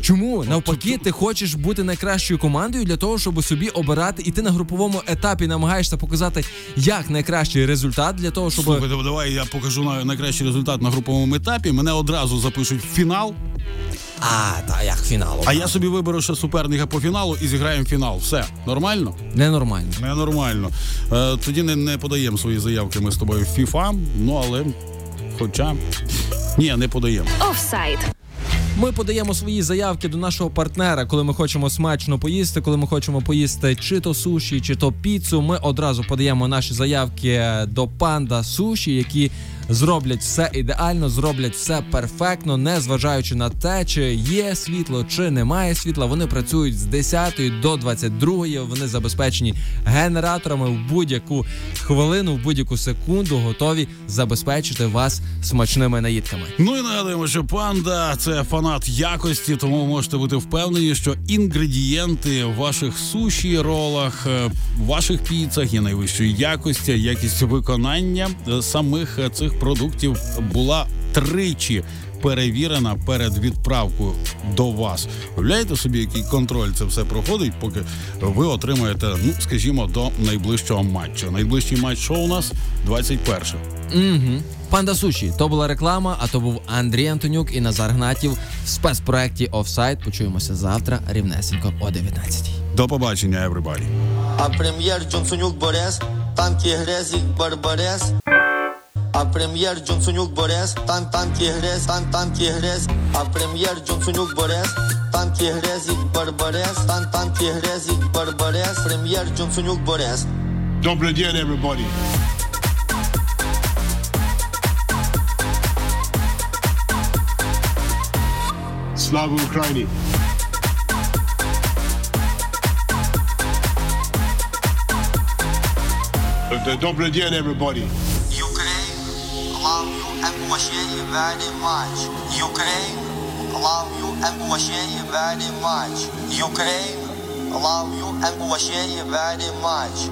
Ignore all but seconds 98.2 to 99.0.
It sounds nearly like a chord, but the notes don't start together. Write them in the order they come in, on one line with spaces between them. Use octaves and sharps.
D4 C5 F#4 A4